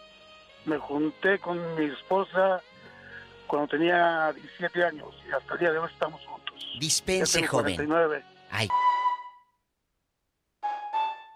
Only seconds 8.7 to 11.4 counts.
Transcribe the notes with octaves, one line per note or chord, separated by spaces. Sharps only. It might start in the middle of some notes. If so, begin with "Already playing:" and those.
Already playing: B5
G#5
A5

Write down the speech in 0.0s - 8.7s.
me junté con mi esposa cuando tenía 17 años y hasta el día de hoy estamos juntos. Dispense, joven. 49. Ay,